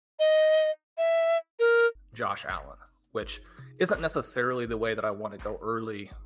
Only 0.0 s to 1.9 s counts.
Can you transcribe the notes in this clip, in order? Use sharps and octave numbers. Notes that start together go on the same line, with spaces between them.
D#5
E5
A#4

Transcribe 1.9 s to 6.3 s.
Josh Allen, which isn't necessarily the way that I want to go early